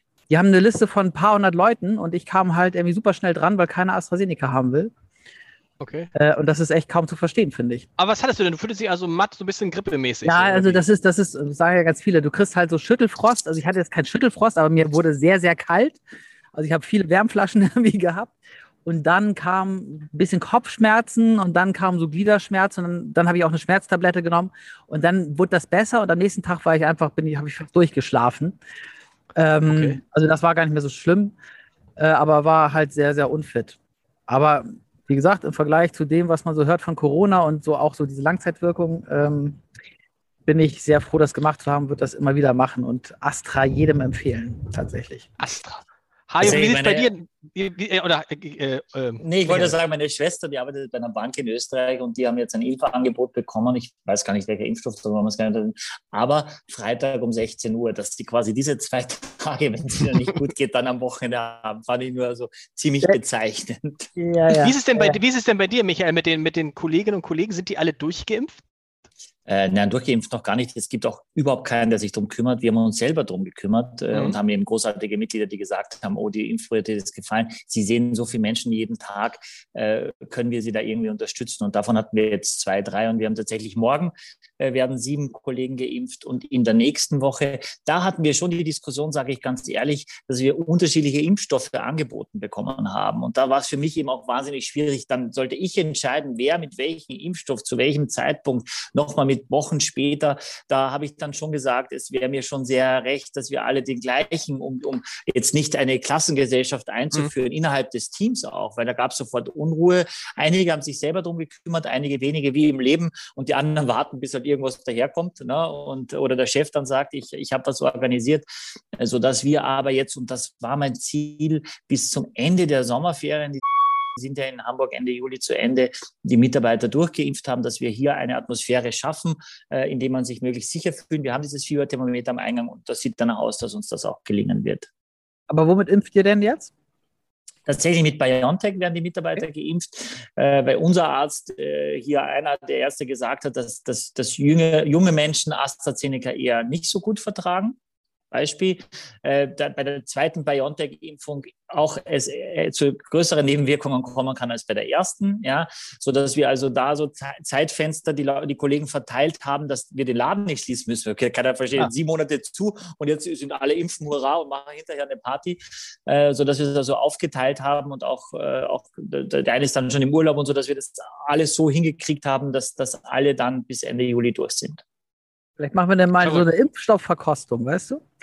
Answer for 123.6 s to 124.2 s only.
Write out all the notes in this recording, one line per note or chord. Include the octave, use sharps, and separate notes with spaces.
C#6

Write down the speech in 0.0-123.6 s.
die haben eine Liste von ein paar hundert Leuten und ich kam halt irgendwie super schnell dran, weil keiner AstraZeneca haben will. Okay. Äh, und das ist echt kaum zu verstehen, finde ich. Aber was hattest du denn? Du fühlst dich also matt, so ein bisschen grippemäßig. Ja, also das ist, das ist, das sagen ja ganz viele, du kriegst halt so Schüttelfrost. Also ich hatte jetzt keinen Schüttelfrost, aber mir wurde sehr, sehr kalt. Also ich habe viele Wärmflaschen irgendwie gehabt. Und dann kam ein bisschen Kopfschmerzen und dann kamen so Gliederschmerzen und dann, dann habe ich auch eine Schmerztablette genommen und dann wurde das besser und am nächsten Tag war ich einfach, bin ich, habe ich durchgeschlafen. Ähm, okay. Also das war gar nicht mehr so schlimm, äh, aber war halt sehr, sehr unfit. Aber wie gesagt, im Vergleich zu dem, was man so hört von Corona und so auch so diese Langzeitwirkung, ähm, bin ich sehr froh, das gemacht zu haben, wird das immer wieder machen und Astra jedem empfehlen, tatsächlich. Astra. Hajo, also wie ist es bei dir? Wie, wie, äh, oder, äh, äh, nee, ich wollte sagen, meine Schwester, die arbeitet bei einer Bank in Österreich und die haben jetzt ein Impfangebot bekommen. Ich weiß gar nicht, welcher Impfstoff aber Freitag um 16 Uhr, dass die quasi diese zwei Tage, wenn es ihnen nicht gut geht, dann am Wochenende haben, fand ich nur so ziemlich bezeichnend. Ja, ja. Wie, ist es denn bei, wie ist es denn bei dir, Michael, mit den, mit den Kolleginnen und Kollegen? Sind die alle durchgeimpft? Äh, nein, durchgeimpft noch gar nicht. Es gibt auch überhaupt keinen, der sich darum kümmert. Wir haben uns selber darum gekümmert äh, mhm. und haben eben großartige Mitglieder, die gesagt haben, oh, die Impfpriorität ist gefallen. Sie sehen so viele Menschen jeden Tag, äh, können wir sie da irgendwie unterstützen? Und davon hatten wir jetzt zwei, drei und wir haben tatsächlich morgen äh, werden sieben Kollegen geimpft und in der nächsten Woche, da hatten wir schon die Diskussion, sage ich ganz ehrlich, dass wir unterschiedliche Impfstoffe angeboten bekommen haben. Und da war es für mich eben auch wahnsinnig schwierig. Dann sollte ich entscheiden, wer mit welchem Impfstoff zu welchem Zeitpunkt nochmal mit Wochen später, da habe ich dann schon gesagt, es wäre mir schon sehr recht, dass wir alle den gleichen, um, um jetzt nicht eine Klassengesellschaft einzuführen, mhm. innerhalb des Teams auch, weil da gab es sofort Unruhe. Einige haben sich selber darum gekümmert, einige wenige wie im Leben und die anderen warten, bis halt irgendwas daherkommt ne? und, oder der Chef dann sagt, ich, ich habe das organisiert, sodass wir aber jetzt, und das war mein Ziel, bis zum Ende der Sommerferien, die